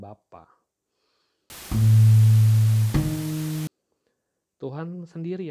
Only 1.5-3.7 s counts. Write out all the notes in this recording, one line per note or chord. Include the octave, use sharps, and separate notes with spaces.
A2
D#3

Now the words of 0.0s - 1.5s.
Bapa,